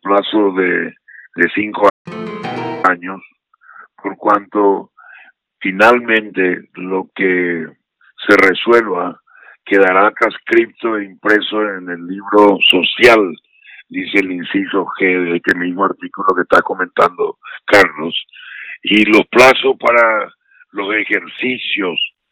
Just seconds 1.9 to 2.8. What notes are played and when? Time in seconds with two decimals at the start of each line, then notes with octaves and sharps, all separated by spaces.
2.07 F3 A3
2.27 G#3
2.43 B2 E3 B3 D#4 D#5 G5
2.56 E4 A#4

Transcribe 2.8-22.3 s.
años, por cuanto finalmente lo que se resuelva quedará transcripto e impreso en el libro social, dice el inciso G de este mismo artículo que está comentando Carlos, y los plazos para los ejercicios